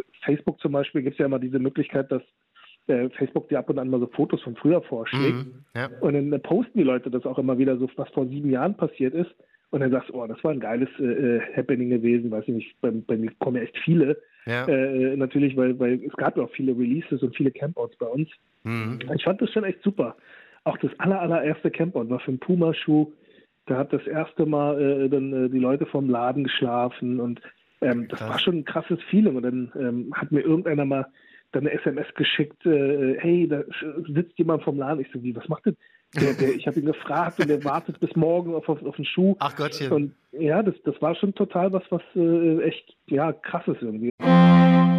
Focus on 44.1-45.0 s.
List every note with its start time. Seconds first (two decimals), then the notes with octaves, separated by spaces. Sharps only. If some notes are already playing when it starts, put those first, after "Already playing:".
44.21 F3 C4